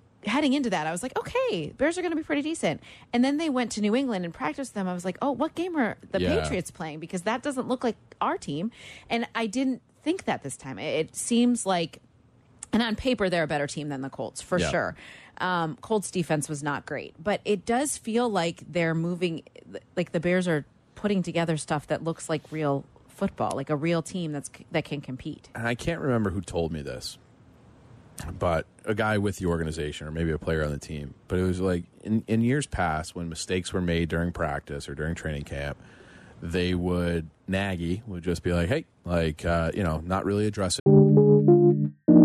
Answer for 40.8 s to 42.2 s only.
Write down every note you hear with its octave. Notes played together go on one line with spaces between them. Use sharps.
D3 G#3 D4 G4
G#4
F4
F3 A#3 D4 D#4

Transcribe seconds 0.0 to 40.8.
heading into that, I was like, okay, Bears are going to be pretty decent. And then they went to New England and practiced them. I was like, oh, what game are the Yeah. Patriots playing? Because that doesn't look like our team. And I didn't think that this time. It, it seems like, and on paper, they're a better team than the Colts for Yeah. sure. Um, Colts defense was not great, but it does feel like they're moving, like the Bears are putting together stuff that looks like real football, like a real team that's that can compete. and I can't remember who told me this, but a guy with the organization or maybe a player on the team. But it was like in, in years past when mistakes were made during practice or during training camp, they would Nagy would just be like, "Hey, like uh, you know, not really address